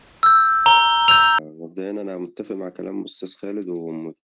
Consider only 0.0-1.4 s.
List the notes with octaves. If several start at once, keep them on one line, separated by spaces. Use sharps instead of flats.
E6 G6
A#5 G7
E6 G6 F7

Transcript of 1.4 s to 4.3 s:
مبدئيًا أنا متّفق مع كلام أستاذ خالد وم